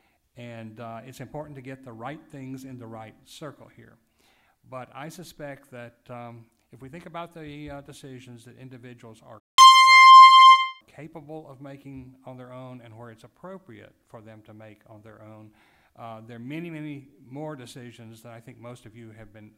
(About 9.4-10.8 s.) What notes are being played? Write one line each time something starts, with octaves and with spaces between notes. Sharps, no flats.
C6